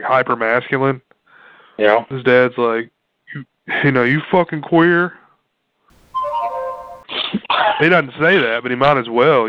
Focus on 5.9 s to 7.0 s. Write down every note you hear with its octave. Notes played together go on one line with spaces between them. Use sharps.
C6
D5
A#5
F5
C5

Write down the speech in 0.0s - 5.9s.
hyper masculine. Yeah. His dad's like, you, you know, you fucking queer.